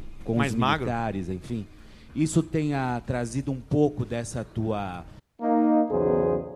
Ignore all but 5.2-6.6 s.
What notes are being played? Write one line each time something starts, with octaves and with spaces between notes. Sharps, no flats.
A#3 D#4
B1 E2 C#3 G#4 C5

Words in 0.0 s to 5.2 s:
com Mais os magro. militares, enfim, isso tenha trazido um pouco dessa tua.